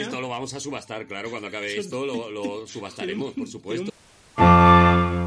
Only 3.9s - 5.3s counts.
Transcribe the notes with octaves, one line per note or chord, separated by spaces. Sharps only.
F2 A5 D6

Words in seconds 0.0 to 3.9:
Esto lo vamos a subastar, claro, cuando acabe esto lo, lo subastaremos, por supuesto.